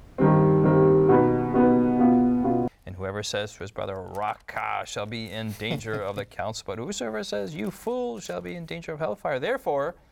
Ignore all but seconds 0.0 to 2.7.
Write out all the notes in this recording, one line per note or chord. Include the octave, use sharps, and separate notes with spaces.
G2 D#3 G3 C4
G2 D#3 G3 C4
B2 B3 D#4 B4
B2 B3 D#4 B4
B2 B3 F4
B2 B3 F4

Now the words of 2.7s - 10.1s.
and whoever says to his brother Raca shall be in danger of the council. But whosoever says you fool shall be in danger of hellfire. Therefore,